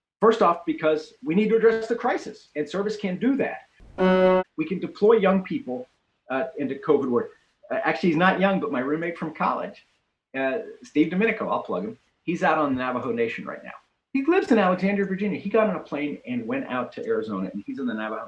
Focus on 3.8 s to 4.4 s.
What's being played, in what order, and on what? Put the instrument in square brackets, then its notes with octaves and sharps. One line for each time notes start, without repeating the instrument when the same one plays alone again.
[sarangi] F#3